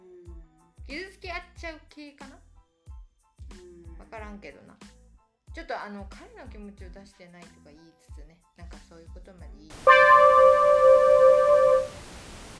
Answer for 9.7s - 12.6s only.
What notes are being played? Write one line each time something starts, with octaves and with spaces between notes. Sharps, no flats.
C5 D5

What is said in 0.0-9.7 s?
傷つけ合っちゃう系かな？分からんけどな。ちょっとあの彼の気持ちを出してないとか言いつつね。なんかそういうことまで